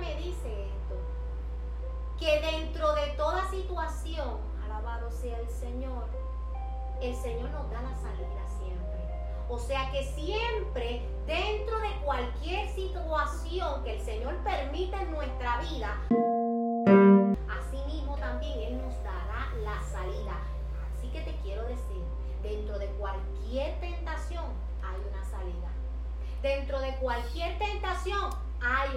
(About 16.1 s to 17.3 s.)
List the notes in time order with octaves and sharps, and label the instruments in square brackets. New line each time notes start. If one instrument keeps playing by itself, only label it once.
[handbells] A#3
[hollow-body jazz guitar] G3